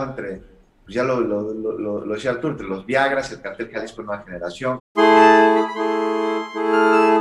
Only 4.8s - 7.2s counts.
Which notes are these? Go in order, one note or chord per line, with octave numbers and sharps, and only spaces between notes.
A3 E4 G#4 C6
A5
B5
B5
A3 E4 G#4 C6
A3 E4 G#4
F6
E6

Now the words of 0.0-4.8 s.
entre, pues ya lo, lo, lo, decía Arturo, entre los Viagras, el cartel Jalisco Nueva Generación,